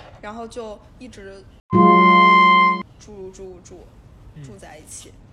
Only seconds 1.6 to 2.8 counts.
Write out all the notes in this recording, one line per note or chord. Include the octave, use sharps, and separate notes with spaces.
F#3 G#3 F4 C6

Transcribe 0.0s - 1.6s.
然后就一直